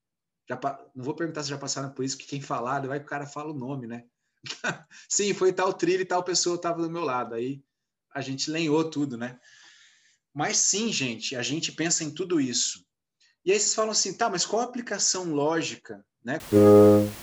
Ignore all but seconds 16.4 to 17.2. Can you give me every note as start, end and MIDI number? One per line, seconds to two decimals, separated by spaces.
16.53 17.06 44
16.53 16.96 68